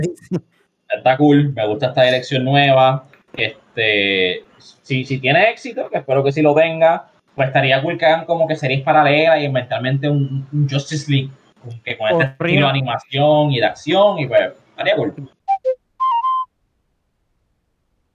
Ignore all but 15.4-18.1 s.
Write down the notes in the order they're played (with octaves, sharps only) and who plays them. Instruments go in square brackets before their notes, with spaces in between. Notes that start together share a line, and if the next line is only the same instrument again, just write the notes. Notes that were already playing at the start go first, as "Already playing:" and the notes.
[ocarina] G5
C5
C6
A#5
C6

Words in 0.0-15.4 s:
Está cool, me gusta esta dirección nueva. Este, si, si tiene éxito, que espero que sí lo tenga, pues estaría cool que hagan como que series paralelas y mentalmente un, Justice League que con este estilo de animación y de acción y pues estaría cool.